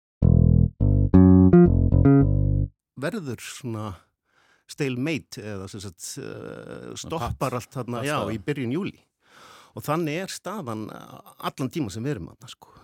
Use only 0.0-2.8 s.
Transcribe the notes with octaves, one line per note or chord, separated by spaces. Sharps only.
E1
G1
F#2
F3
F1
F1
C#3
G1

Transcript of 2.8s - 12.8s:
verður svona stalemate eða sagt uh, stoppar allt þarna, já, í byrjun júli og þannig er staðan allan tíma sem við erum að sko.